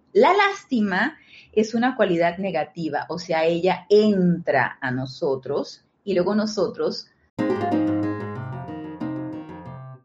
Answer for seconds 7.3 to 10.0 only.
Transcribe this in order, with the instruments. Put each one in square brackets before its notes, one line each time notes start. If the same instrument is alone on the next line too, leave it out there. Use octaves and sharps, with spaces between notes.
[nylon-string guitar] G#3 C4 D#4
G4
G#2
F4
F3 C4 D#4
G#2
G#3
G#2
C3
F2
D#3
F2
C3 C4 D#4
F2
D#3
F2
C3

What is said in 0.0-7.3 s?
La lástima es una cualidad negativa, o sea, ella entra a nosotros y luego nosotros,